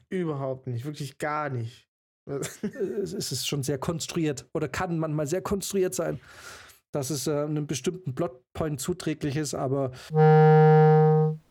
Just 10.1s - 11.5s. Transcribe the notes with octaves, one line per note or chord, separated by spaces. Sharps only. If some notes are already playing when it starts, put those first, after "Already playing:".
D#3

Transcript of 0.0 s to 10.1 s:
Überhaupt nicht, wirklich gar nicht. es ist schon sehr konstruiert oder kann manchmal sehr konstruiert sein. Dass es äh, einem bestimmten Plotpoint zuträglich ist, aber